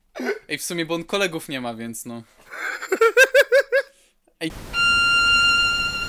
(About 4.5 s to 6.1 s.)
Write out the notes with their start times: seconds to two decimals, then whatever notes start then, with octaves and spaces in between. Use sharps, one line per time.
4.75 F6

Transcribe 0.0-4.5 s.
Ej, w sumie, bo on kolegów nie ma, więc no... Ej,